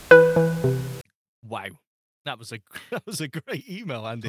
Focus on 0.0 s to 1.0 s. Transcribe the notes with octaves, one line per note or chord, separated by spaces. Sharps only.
E3 B4
E3
C3